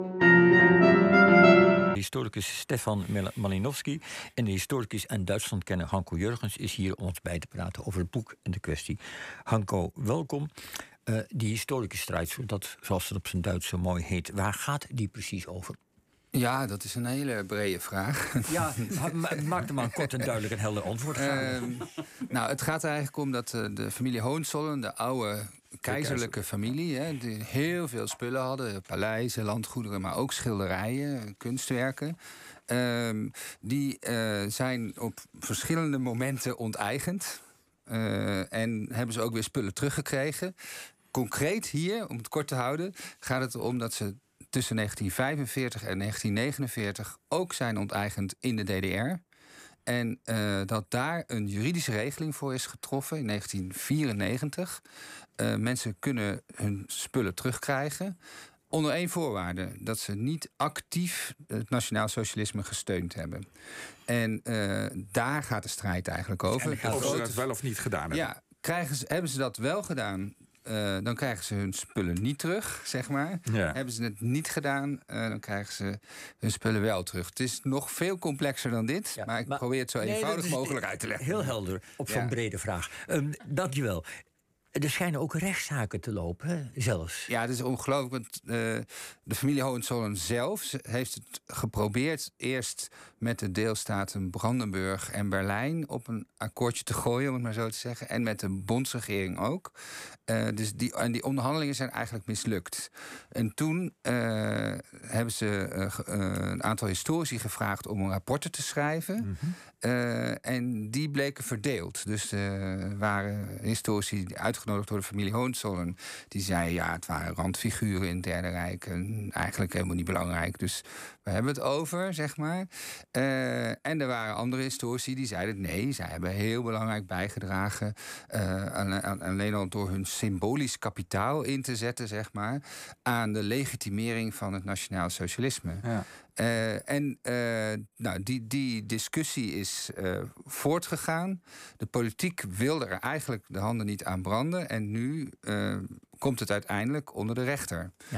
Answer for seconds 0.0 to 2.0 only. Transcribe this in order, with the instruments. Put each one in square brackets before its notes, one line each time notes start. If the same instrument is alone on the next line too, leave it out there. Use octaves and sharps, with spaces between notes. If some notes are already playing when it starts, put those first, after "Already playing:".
Already playing: [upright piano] F#3
[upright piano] F3 [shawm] A#5
[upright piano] F#3 [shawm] A#5
[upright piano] F3
F#3
[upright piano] G3 [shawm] E5
[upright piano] G3 [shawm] F5
[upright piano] F3 [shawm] F5
[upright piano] F#3 [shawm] E5